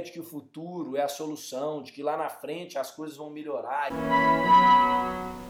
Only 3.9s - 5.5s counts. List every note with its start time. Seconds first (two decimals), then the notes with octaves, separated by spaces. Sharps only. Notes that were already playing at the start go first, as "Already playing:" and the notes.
Already playing: E3 A#3 C#4
4.12 B5
4.44 F#3 B3 B5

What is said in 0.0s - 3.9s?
de que o futuro é a solução, de que lá na frente as coisas vão melhorar